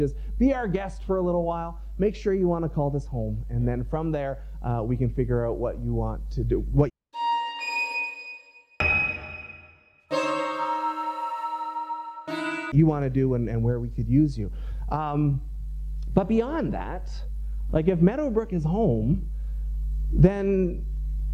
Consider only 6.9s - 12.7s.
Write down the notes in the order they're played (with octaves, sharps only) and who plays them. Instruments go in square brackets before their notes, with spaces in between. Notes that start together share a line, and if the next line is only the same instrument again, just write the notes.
[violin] A#5
D#7
[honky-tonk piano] D#7
[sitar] D#4 C5 C#5 [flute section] A#5 E6
[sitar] D#4 E4 [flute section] F#6